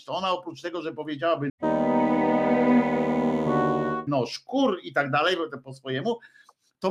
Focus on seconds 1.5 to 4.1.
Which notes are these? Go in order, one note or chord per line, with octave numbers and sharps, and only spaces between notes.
D#2 G3 B3 D#4
D3 F#4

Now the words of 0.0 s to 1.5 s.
to ona oprócz tego, że powiedziałaby